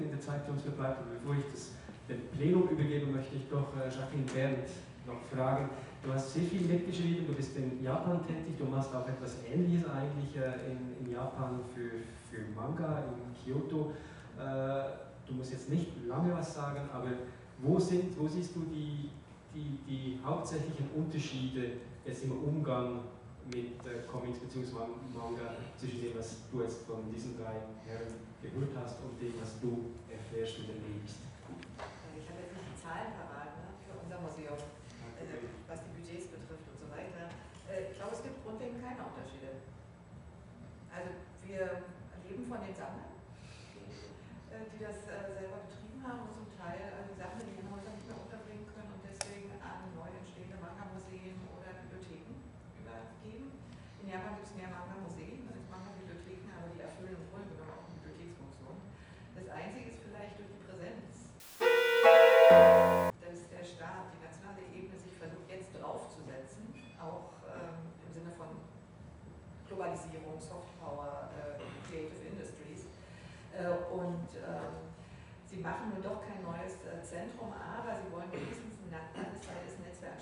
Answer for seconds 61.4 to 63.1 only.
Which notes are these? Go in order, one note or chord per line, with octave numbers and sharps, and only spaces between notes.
A#4 B4
C5 E5 G#5 C#6
F2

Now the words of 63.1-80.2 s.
dass der Staat, die nationale Ebene sich versucht, jetzt draufzusetzen, auch ähm, im Sinne von Globalisierung, Soft Power, äh, Creative Industries. Äh, und ähm, sie machen nun doch kein neues äh, Zentrum, aber sie wollen wenigstens ein landesweites Netzwerk